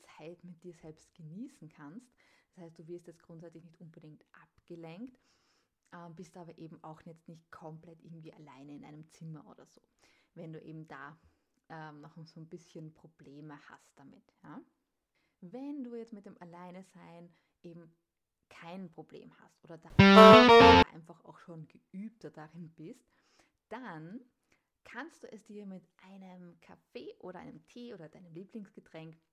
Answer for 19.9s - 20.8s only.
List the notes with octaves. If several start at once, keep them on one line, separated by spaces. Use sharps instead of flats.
G3
A3
B3
A#3 A#4
C4 A4